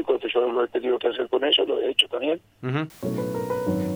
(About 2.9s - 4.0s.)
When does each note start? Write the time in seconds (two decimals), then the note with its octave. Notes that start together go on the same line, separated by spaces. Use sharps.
3.03 B1 A2 F#3 A3 C#4 C#5
3.18 B4
3.34 A#4
3.50 B4
3.66 G#1 F#2 D#3 F#3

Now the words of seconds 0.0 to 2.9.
y cuando yo lo he tenido que hacer con ellos, lo he hecho también.